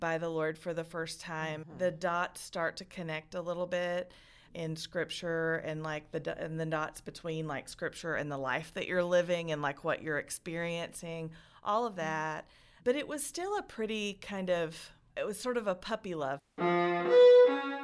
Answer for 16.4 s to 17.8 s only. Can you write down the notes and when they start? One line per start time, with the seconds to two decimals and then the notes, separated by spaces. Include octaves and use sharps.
16.59 F3
17.07 B4
17.47 C#4